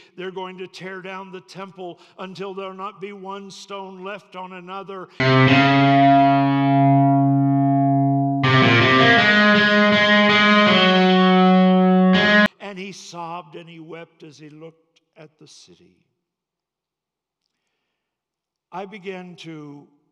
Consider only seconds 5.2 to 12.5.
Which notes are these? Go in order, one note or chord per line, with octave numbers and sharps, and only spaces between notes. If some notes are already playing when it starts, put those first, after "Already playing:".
Already playing: C3
C#3
C3
A#2
C3
A#3
G#3
G#3
G#3
G#3
F#3
G#3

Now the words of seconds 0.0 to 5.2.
They're going to tear down the temple until there'll not be one stone left on another.